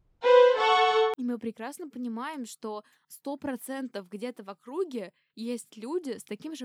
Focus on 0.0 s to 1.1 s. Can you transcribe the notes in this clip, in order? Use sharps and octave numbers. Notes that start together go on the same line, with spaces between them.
B4 C5
A4 F#5 C#6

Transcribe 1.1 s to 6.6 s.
и мы прекрасно понимаем, что сто процентов где-то в округе есть люди с таким же